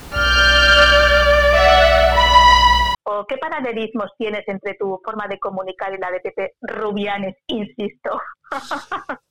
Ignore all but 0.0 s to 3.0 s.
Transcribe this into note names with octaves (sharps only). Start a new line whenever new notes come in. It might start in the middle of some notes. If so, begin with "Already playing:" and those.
B1 D5 F6 G6
E5 F#5
B5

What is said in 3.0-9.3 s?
¿O qué paralelismos tienes entre tu forma de comunicar y la de Pepe Rubianes, insisto?